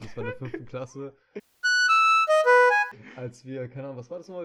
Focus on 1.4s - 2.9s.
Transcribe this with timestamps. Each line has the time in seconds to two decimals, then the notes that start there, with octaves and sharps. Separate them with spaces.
1.64 F#6
1.89 E6
2.29 D#5
2.46 B4
2.70 G#5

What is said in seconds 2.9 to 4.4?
als wir, keine Ahnung, was war das nochmal?